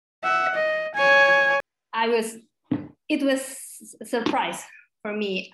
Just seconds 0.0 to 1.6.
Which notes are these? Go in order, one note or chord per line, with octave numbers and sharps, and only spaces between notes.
E5 F#5
D#5
C#5 G#5